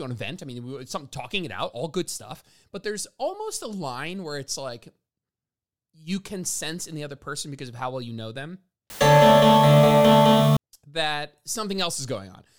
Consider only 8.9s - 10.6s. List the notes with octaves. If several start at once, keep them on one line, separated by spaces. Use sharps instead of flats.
D3 A4 C#5
A3
A3
D3
D3
A3
A3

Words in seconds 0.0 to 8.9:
you want to vent I mean it's something talking it out all good stuff but there's almost a line where it's like you can sense in the other person because of how well you know them